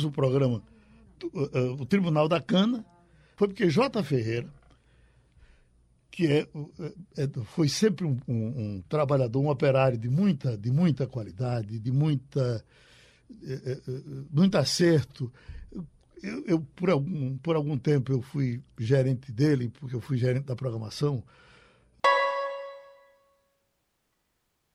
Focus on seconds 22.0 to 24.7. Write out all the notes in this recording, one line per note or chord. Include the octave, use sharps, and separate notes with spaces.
C#5 B5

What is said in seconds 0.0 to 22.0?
o programa, o Tribunal da Cana, foi porque J. Ferreira, que é, é, foi sempre um, um, um, trabalhador, um operário de muita, de muita qualidade, de muita, muito acerto, eu, eu, por, algum, por algum tempo eu fui gerente dele, porque eu fui gerente da programação,